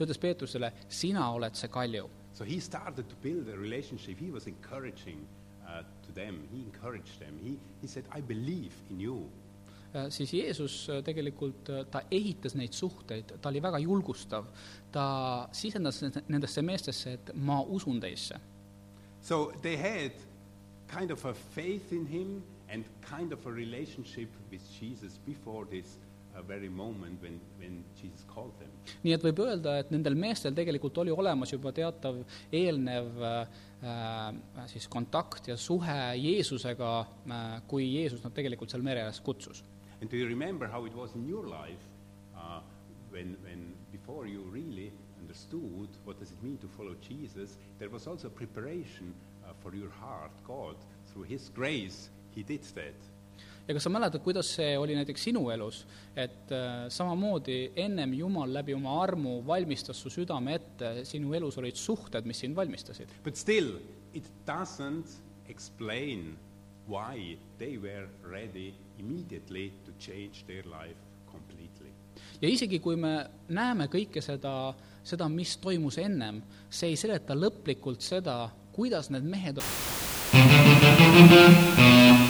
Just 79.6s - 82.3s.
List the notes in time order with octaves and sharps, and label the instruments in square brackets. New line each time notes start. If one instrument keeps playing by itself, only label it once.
[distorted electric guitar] C3
D3
D3
D3
E3
F3
F3
B2